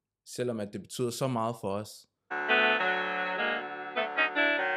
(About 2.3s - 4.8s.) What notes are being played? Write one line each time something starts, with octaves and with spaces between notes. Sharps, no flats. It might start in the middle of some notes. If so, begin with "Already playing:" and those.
Already playing: D2 D3 F#3
A3 B3
D2 D3 F#3
D2 D3 F#3 G#3 A#3
D2 D3 F#3 A3 B3
C#4 D#4
D4 E4
D#3 F#3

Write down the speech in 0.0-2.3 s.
selvom at det betyder så meget for os,